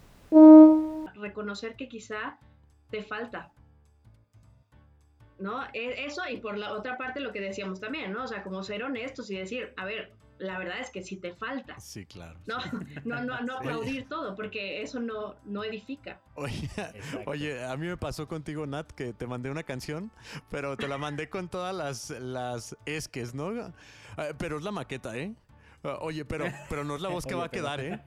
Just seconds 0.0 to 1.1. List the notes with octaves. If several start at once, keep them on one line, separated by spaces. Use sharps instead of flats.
D#4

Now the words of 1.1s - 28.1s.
a reconocer que quizá te falta. ¿No? E- Eso y por la otra parte lo que decíamos también, ¿no? O sea, como ser honestos y decir, a ver, la verdad es que sí te falta. Sí, claro. No, no, no, no Sí. aplaudir todo, porque eso no, no edifica. Oye, oye, a mí me pasó contigo, Nat, que te mandé una canción, pero te la mandé con todas las, las esques, ¿no? Eh, Pero es la maqueta, ¿eh? Ah, Oye, pero, pero no es la voz que Oye, va a pero- quedar, ¿eh?